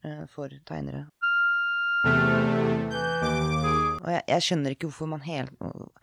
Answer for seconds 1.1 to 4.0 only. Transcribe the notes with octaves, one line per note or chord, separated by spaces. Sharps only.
F6
E2 C3 A3
E3 G6
D#2 D6
G#4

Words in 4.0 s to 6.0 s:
Og jeg, jeg skjønner ikke hvorfor man hele